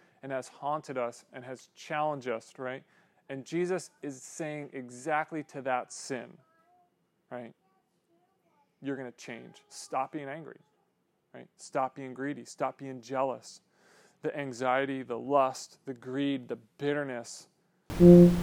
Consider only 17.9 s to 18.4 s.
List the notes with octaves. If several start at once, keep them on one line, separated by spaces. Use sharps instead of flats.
F3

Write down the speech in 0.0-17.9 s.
and has haunted us and has challenged us, right? And Jesus is saying exactly to that sin, right? You're going to change. Stop being angry, right? Stop being greedy. Stop being jealous. The anxiety, the lust, the greed, the bitterness,